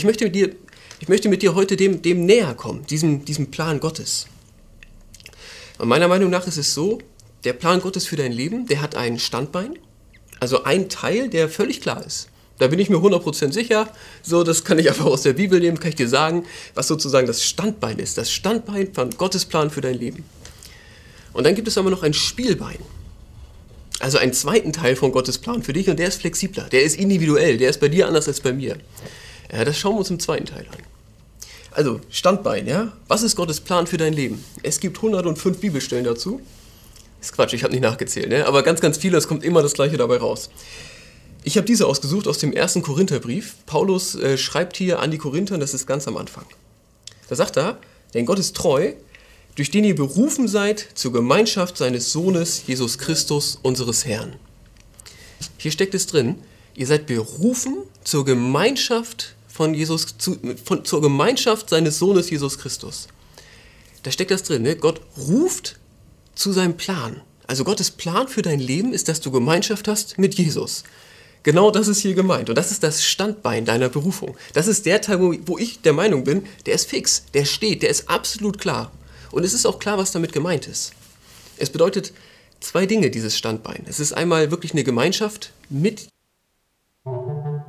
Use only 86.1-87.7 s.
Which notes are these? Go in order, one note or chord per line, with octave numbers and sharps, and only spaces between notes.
C3
B2
D3
D3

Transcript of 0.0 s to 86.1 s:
möchte mit dir, ich möchte mit dir heute dem, dem näher kommen, diesem, diesem Plan Gottes. Und meiner Meinung nach ist es so, der Plan Gottes für dein Leben, der hat ein Standbein, also ein Teil, der völlig klar ist. Da bin ich mir 100% sicher. So, das kann ich einfach aus der Bibel nehmen, kann ich dir sagen, was sozusagen das Standbein ist. Das Standbein von Gottes Plan für dein Leben. Und dann gibt es aber noch ein Spielbein. Also einen zweiten Teil von Gottes Plan für dich und der ist flexibler, der ist individuell, der ist bei dir anders als bei mir. Ja, das schauen wir uns im zweiten Teil an. Also, Standbein, ja? Was ist Gottes Plan für dein Leben? Es gibt 105 Bibelstellen dazu. Ist Quatsch, ich habe nicht nachgezählt, ne? aber ganz, ganz viele, es kommt immer das Gleiche dabei raus. Ich habe diese ausgesucht aus dem ersten Korintherbrief. Paulus äh, schreibt hier an die Korinther, und das ist ganz am Anfang. Da sagt er, denn Gott ist treu, durch den ihr berufen seid zur Gemeinschaft seines Sohnes Jesus Christus, unseres Herrn. Hier steckt es drin, ihr seid berufen zur Gemeinschaft von Jesus, zu, von, zur Gemeinschaft seines Sohnes Jesus Christus. Da steckt das drin, ne? Gott ruft zu seinem Plan. Also Gottes Plan für dein Leben ist, dass du Gemeinschaft hast mit Jesus. Genau das ist hier gemeint. Und das ist das Standbein deiner Berufung. Das ist der Teil, wo ich der Meinung bin, der ist fix, der steht, der ist absolut klar. Und es ist auch klar, was damit gemeint ist. Es bedeutet zwei Dinge, dieses Standbein. Es ist einmal wirklich eine Gemeinschaft mit